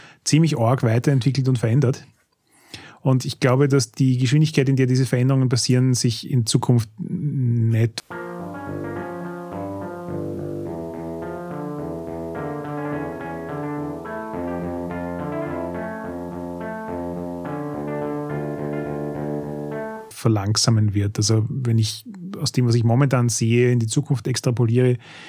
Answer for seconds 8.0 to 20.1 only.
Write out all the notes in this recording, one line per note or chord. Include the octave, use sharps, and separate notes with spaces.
F3 A#3
G2
C#4
G1
A#3
F3 C#4
F3
G2
F3
G1
G1
E2
E2
F3
D3
E2
E2
D3 A#3
D3
C#4
D4
E2 C#4
E2 C#4
D3
D4
E2
A3 E4
F2
G4
F2
F2 F4
D3
E4
F4
F2 E4
A3 C#4
F2
F2
A3
F2
F2
D3 C#4
D2
D4
D3
D2 F4
D2
F4
D2
D2
D2
A3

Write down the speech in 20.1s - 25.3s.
verlangsamen wird. Also wenn ich aus dem, was ich momentan sehe, in die Zukunft extrapoliere,